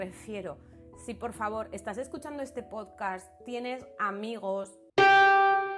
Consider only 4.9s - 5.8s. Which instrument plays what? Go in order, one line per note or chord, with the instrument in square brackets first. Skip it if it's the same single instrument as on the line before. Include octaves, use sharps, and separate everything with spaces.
[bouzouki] G4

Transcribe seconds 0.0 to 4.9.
refiero. Si por favor estás escuchando este podcast, tienes amigos,